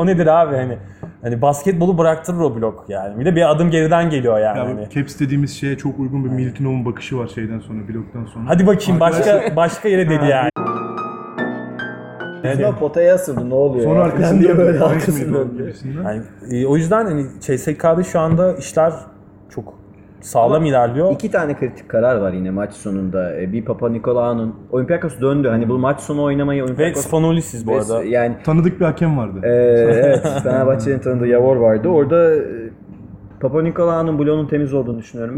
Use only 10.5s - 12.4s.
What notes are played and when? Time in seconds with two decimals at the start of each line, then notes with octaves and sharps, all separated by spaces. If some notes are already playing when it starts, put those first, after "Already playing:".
10.56 A#1 A#2 F#3 A3 D#6
10.67 D6
10.76 D#6
10.97 D#6
11.38 B1 B2 F#3 A3 A6
11.79 G6
12.20 F3 F#6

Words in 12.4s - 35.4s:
Milutino Hani, potaya asıldı ne oluyor? Sonra arkasında diye böyle arkasında. gibisinden. yani, e, o yüzden hani CSK'da şu anda işler çok sağlam ilerliyor. İki tane kritik karar var yine maç sonunda. E, Bir Papa Nikolaou'nun Olympiakos döndü. Hani bu maç sonu oynamayı Ve Olympiakos Spanoulis'iz bu arada. yani Tanıdık bir hakem vardı. e, evet Fenerbahçe'nin tanıdığı Yavor vardı. Orada e, Papa Nikolaou'nun bloğunun temiz olduğunu düşünüyorum.